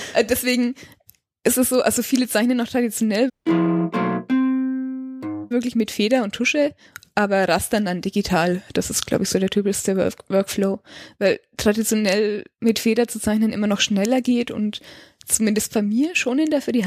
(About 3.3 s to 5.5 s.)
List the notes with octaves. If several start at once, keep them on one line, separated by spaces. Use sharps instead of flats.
F3 G#3 E4
B1 F#3 A3 A#3 C5
C4
G#2